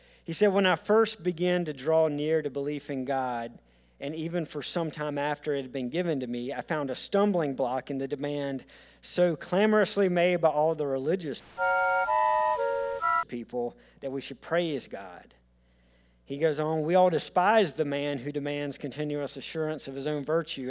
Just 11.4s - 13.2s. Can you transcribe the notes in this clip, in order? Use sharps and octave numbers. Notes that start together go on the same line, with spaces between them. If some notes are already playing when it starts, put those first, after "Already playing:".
C#5 F#5 A#5 F6
D#5 A5 B5
A#4 C#5
F5 B5 E6 F6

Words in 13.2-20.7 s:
people that we should praise God. He goes on, we all despise the man who demands continuous assurance of his own virtue,